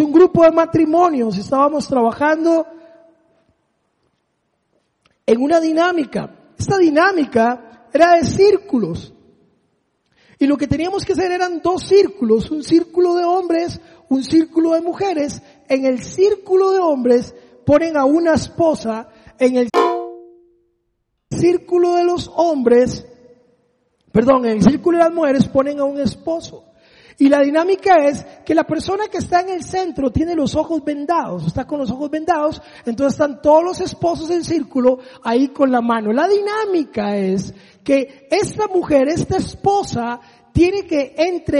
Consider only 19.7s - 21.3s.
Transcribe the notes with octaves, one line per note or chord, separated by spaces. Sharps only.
F4 A#4 B4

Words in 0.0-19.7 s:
un grupo de matrimonios, estábamos trabajando en una dinámica. Esta dinámica era de círculos. Y lo que teníamos que hacer eran dos círculos, un círculo de hombres, un círculo de mujeres. En el círculo de hombres ponen a una esposa en el